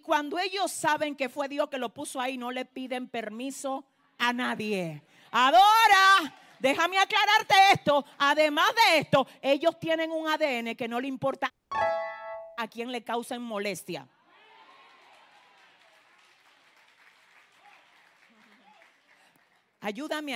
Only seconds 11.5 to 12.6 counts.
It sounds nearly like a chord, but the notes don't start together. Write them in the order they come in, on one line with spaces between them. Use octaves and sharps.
C#6 A5 G#5 E5